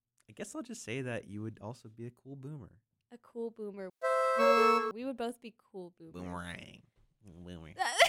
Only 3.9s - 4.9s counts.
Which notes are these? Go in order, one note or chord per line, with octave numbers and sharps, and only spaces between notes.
C5 E5
A#3 C#5 C#6 E6
A4